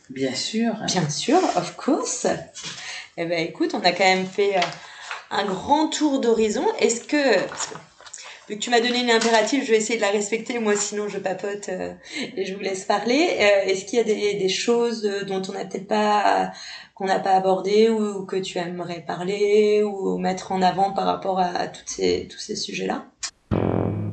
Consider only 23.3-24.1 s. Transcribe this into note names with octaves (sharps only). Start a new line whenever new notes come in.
F1 G#2 E3 F3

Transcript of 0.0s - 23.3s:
Bien sûr. Bien sûr, of course. Eh ben écoute, on a quand même fait un grand tour d'horizon. Est-ce que vu que tu m'as donné une impérative, je vais essayer de la respecter. Moi, sinon, je papote euh, et je vous laisse parler. Euh, Est-ce qu'il y a des, des choses euh, dont on n'a peut-être pas qu'on n'a pas abordé ou, ou que tu aimerais parler ou mettre en avant par rapport à, à toutes ces, tous ces sujets-là?